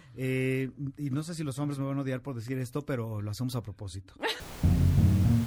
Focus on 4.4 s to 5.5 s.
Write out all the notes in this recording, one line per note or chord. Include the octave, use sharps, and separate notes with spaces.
F#1 F2
F#2 A2 D#3
A#2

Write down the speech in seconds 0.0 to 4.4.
Eh, y no sé si los hombres me van a odiar por decir esto, pero lo hacemos a propósito.